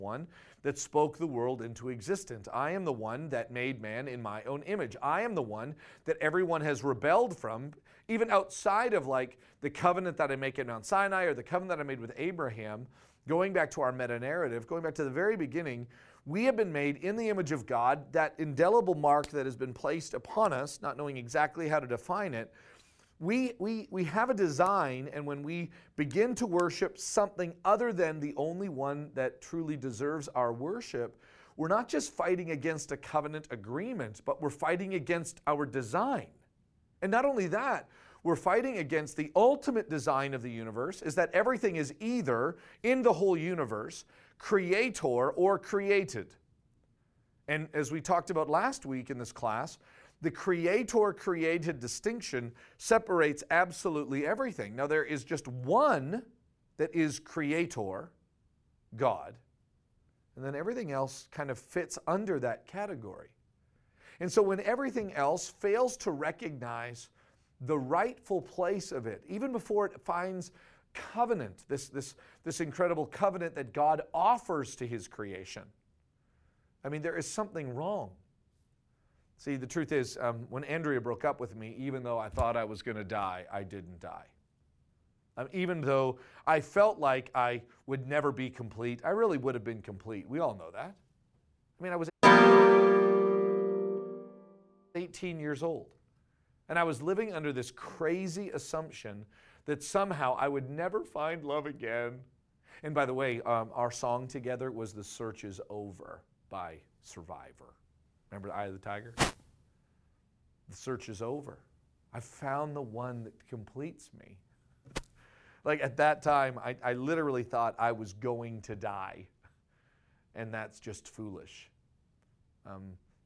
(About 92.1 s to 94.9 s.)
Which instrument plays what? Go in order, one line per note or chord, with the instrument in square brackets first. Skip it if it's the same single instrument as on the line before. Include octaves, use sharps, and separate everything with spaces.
[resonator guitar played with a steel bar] F3 G3 A#3 B3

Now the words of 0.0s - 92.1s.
1, that spoke the world into existence. I am the one that made man in my own image. I am the one that everyone has rebelled from, even outside of like the covenant that I make at Mount Sinai or the covenant that I made with Abraham going back to our meta narrative, going back to the very beginning, we have been made in the image of God, that indelible mark that has been placed upon us, not knowing exactly how to define it. We, we, we have a design, and when we begin to worship something other than the only one that truly deserves our worship, we're not just fighting against a covenant agreement, but we're fighting against our design. And not only that, we're fighting against the ultimate design of the universe is that everything is either in the whole universe creator or created. And as we talked about last week in this class, the creator created distinction separates absolutely everything. Now, there is just one that is creator, God, and then everything else kind of fits under that category. And so, when everything else fails to recognize the rightful place of it, even before it finds covenant, this, this, this incredible covenant that God offers to His creation. I mean, there is something wrong. See, the truth is, um, when Andrea broke up with me, even though I thought I was going to die, I didn't die. Um, even though I felt like I would never be complete, I really would have been complete. We all know that. I mean, I was